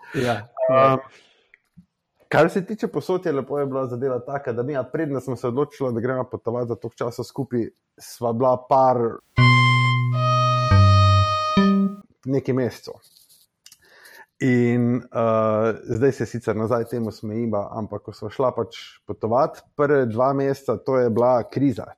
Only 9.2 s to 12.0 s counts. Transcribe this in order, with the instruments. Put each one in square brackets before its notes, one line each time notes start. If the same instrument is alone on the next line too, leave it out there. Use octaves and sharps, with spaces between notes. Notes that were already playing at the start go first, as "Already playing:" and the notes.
[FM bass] B2 [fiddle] C6
[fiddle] D#5
[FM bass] G2
G3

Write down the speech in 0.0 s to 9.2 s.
Ja, um, Kar se tiče posodja, lepo je bila zadeva taka, da mi, prednjo smo se odločili, da gremo potovati za to časa skupaj, sva bila par